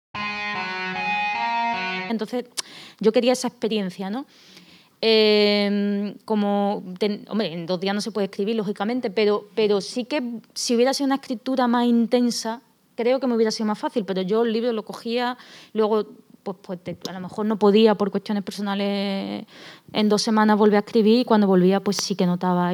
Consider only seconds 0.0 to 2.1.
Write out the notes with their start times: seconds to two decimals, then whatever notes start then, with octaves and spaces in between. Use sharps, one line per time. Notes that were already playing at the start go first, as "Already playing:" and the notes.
0.16 G#3
0.55 F#3
0.96 G#3
1.35 A#3
1.74 F#3